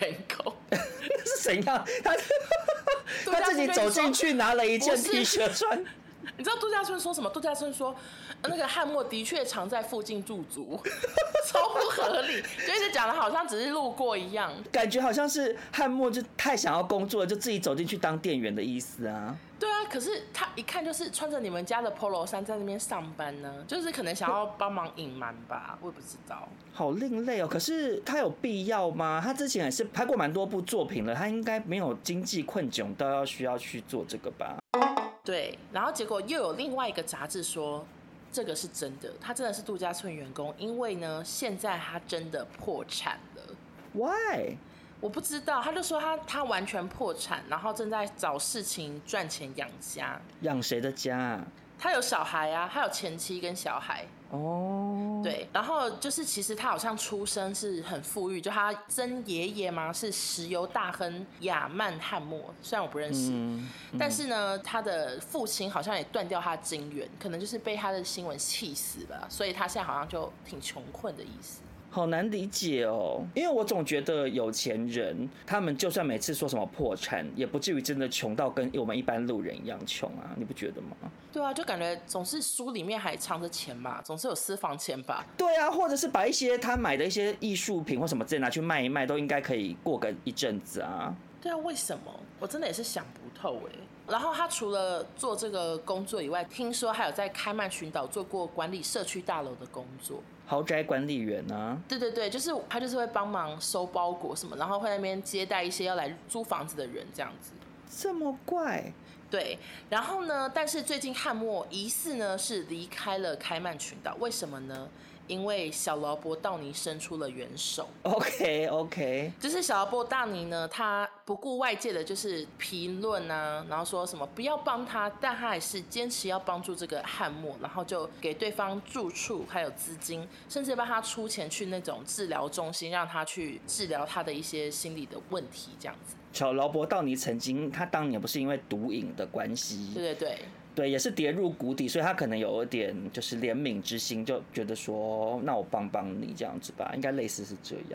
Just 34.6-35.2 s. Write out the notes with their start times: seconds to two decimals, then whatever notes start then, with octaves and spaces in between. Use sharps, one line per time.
34.74 B3
34.82 C#4
34.97 A3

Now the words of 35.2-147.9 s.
对，然后结果又有另外一个杂志说这个是真的，他真的是度假村员工，因为呢现在他真的破产了。Why？我不知道，他就说他他完全破产，然后正在找事情赚钱养家。养谁的家？他有小孩啊，他有前妻跟小孩。哦，对，然后就是其实他好像出生是很富裕，就他曾爷爷嘛是石油大亨亚曼汉默，虽然我不认识，嗯嗯、但是呢，他的父亲好像也断掉他的金援，可能就是被他的新闻气死了，所以他现在好像就挺穷困的意思。好难理解哦，因为我总觉得有钱人，他们就算每次说什么破产，也不至于真的穷到跟我们一般路人一样穷啊，你不觉得吗？对啊，就感觉总是书里面还藏着钱吧，总是有私房钱吧。对啊，或者是把一些他买的一些艺术品或什么之类拿去卖一卖，都应该可以过个一阵子啊。对啊，为什么？我真的也是想不透哎。然后他除了做这个工作以外，听说还有在开曼群岛做过管理社区大楼的工作，豪宅管理员啊。对对对，就是他就是会帮忙收包裹什么，然后会在那边接待一些要来租房子的人这样子。这么怪？对。然后呢？但是最近汉默疑似呢是离开了开曼群岛，为什么呢？因为小劳勃道尼伸出了援手。OK OK，就是小劳勃道尼呢，他不顾外界的就是评论啊，然后说什么不要帮他，但他还是坚持要帮助这个汉默，然后就给对方住处还有资金，甚至帮他出钱去那种治疗中心，让他去治疗他的一些心理的问题，这样子。小劳勃道尼曾经，他当年不是因为毒瘾的关系，对对对。对，也是跌入谷底，所以他可能有一点就是怜悯之心，就觉得说，那我帮帮你这样子吧，应该类似是这样。